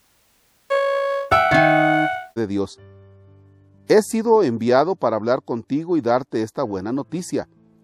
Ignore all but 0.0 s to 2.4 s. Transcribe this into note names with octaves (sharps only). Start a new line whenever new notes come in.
C#5
E5 F#5 G5 E6
D#3 D#4 E5 G5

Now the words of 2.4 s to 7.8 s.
de Dios He sido enviado para hablar contigo y darte esta buena noticia.